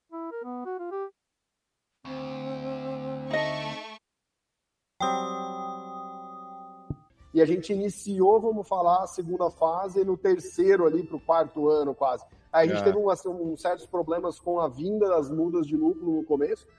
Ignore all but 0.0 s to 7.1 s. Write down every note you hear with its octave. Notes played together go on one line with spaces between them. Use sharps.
E4
A#4
B3
F#4
F4
G4
D2 C4
A3 D#4 D#5 C#6
F#3 G3 C4 G5 D#6